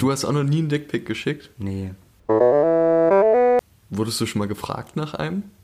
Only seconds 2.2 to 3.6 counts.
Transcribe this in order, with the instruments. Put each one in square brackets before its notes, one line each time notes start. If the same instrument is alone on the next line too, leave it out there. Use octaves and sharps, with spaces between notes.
[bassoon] A2
B2
D3
E3
G3
A3
B3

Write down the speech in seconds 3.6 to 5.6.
Wurdest du schon mal gefragt nach einem?